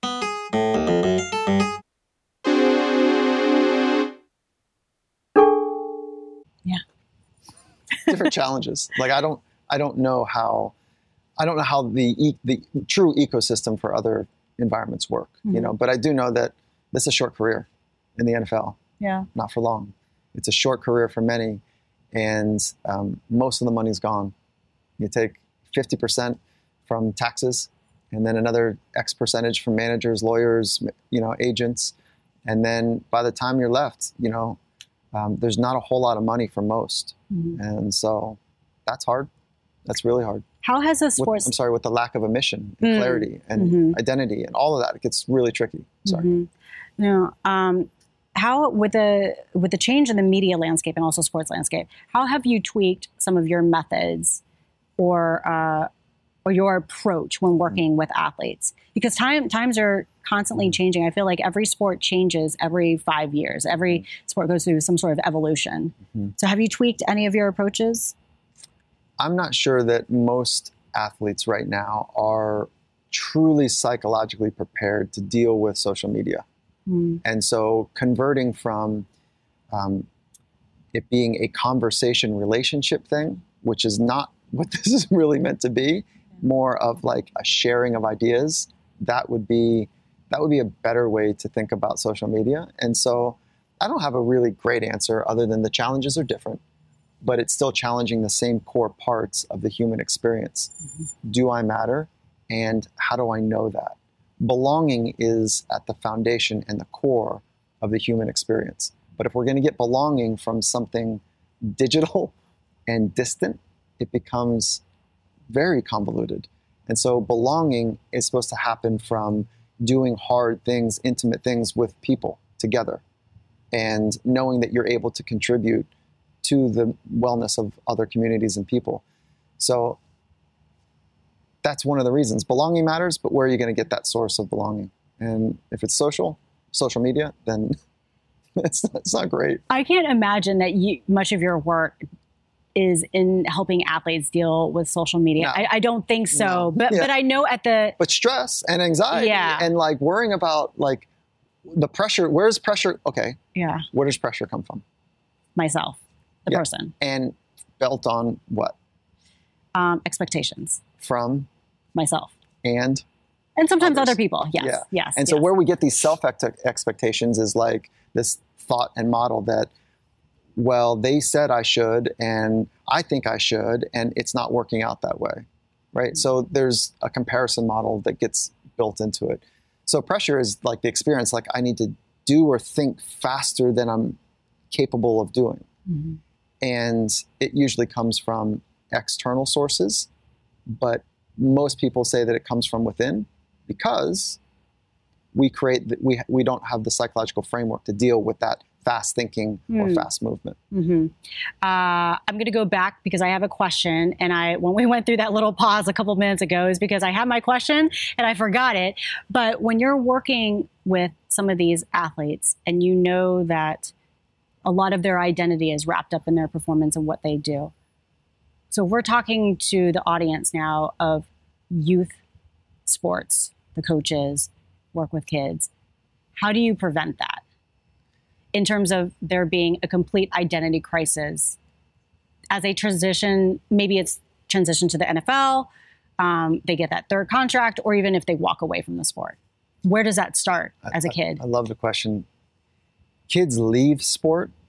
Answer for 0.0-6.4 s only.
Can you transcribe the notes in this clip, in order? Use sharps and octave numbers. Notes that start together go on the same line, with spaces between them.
B3
G#4
A2
D#2
F2
F#2
F5
A4
G2
G#4
C4 D4 F#4 G#4 C5
D4 G#4 A4 G5 G#5 C#6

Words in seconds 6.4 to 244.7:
Different challenges. Like I don't I don't know how I don't know how the e- the true ecosystem for other environments work, you Mhm. know, but I do know that this is a short career in the NFL. yeah. not for long. It's a short career for many, and um, most of the money's gone. You take 50% from taxes, and then another X percentage from managers, lawyers, you know, agents, and then by the time you're left, you know, um, there's not a whole lot of money for most, Mhm. and so that's hard. That's really hard. How has With, sports? I'm sorry, with the lack of a mission, and Mm. clarity, and Mhm. identity, and all of that, it gets really tricky. Sorry. Mhm. No. Um, how with the with the change in the media landscape and also sports landscape, how have you tweaked some of your methods or uh, or your approach when working with athletes? Because time times are constantly changing. I feel like every sport changes every five years. Every sport goes through some sort of evolution. Mhm. So, have you tweaked any of your approaches? I'm not sure that most athletes right now are truly psychologically prepared to deal with social media. Mm, And so converting from um, it being a conversation relationship thing, which is not what this is really meant to be, more of like a sharing of ideas, that would be that would be a better way to think about social media. And so I don't have a really great answer other than the challenges are different, but it's still challenging the same core parts of the human experience. Mm-hmm. Do I matter? And how do I know that? Belonging is at the foundation and the core of the human experience. But if we're going to get belonging from something digital and distant, it becomes very convoluted. And so belonging is supposed to happen from doing hard things, intimate things with people together, and knowing that you're able to contribute to the wellness of other communities and people. So that's one of the reasons. Belonging matters, but where are you going to get that source of belonging? And if it's social, social media, then it's, it's not great. I can't imagine that you, much of your work is in helping athletes deal with social media. No. I, I don't think so, No. but Yeah. but I know at the But stress and anxiety Yeah. and like worrying about like the pressure, where's pressure? Okay, yeah where does pressure come from? myself, the Yeah. person, And built on what? um, expectations, From myself, and and sometimes Others. other people. Yes, Yeah. yes. And so yes. where we get these self expectations is like this thought and model that, well, they said I should, and I think I should, and it's not working out that way, right? So there's a comparison model that gets built into it. So pressure is like the experience, like I need to do or think faster than I'm capable of doing. Mhm. And it usually comes from external sources, but most people say that it comes from within because we create we we don't have the psychological framework to deal with that fast thinking or Hmm. fast movement. Mhm. Uh, I'm going to go back because I have a question, and I when we went through that little pause a couple minutes ago is because I had my question and I forgot it. But when you're working with some of these athletes, and you know that a lot of their identity is wrapped up in their performance and what they do, so we're talking to the audience now of youth sports, the coaches work with kids. How do you prevent that? In terms of there being a complete identity crisis as they transition maybe it's transition to the nfl um, they get that third contract or even if they walk away from the sport where does that start as a kid I love the question. kids leave sport